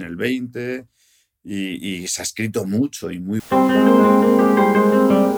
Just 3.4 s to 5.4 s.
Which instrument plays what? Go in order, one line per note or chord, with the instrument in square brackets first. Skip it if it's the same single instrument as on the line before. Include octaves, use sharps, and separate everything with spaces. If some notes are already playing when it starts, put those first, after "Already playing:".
[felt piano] G3 [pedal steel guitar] C4
[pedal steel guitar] C4
[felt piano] G#3
[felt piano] A#3 [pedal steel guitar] C5
[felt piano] G#3
[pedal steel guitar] C4
[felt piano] A#3 [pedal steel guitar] C4
[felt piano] G#3 [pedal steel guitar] G4
[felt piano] G3 [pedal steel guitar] C5
[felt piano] G#3 [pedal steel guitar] C5
[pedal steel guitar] C4
G3